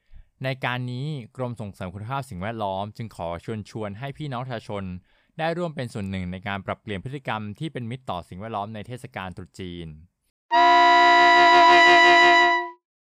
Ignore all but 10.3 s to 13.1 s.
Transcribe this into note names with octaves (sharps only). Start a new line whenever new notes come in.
F4 B5